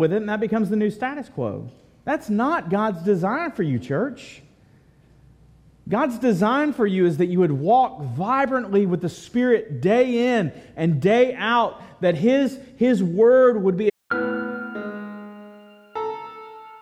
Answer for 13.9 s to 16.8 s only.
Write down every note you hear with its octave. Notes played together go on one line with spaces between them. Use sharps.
A2 B3 B4 F6
G#3
A4 A#5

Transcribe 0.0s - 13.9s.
with it and that becomes the new status quo. That's not god's design for you church god's design for you is that you would walk vibrantly with the spirit day in and day out that his his word would be